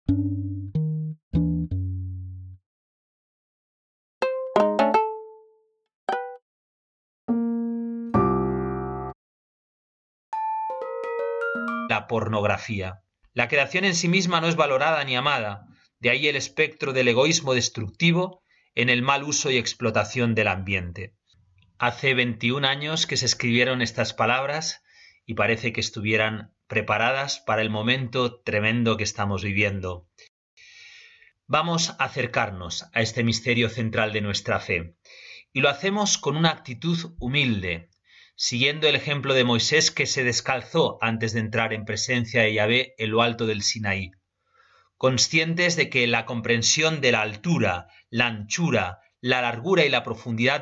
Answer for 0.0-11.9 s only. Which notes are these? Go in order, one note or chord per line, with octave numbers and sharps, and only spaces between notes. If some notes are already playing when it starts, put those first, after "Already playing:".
G2 C#4 D4
D#3
D#2 E3 D4
F#2
C5
G#3 D#4
A3 C#4 D4
A4
B4 G5
A#3
C2 F4 D6
A5
C5
A#4
A#4
C#5
F6
A#3
D6